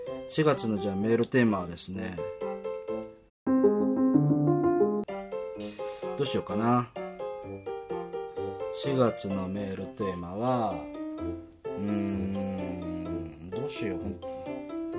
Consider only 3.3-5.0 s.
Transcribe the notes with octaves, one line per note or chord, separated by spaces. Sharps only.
C4
G#3
C4
C4
D3
D3
F4
F4
G#3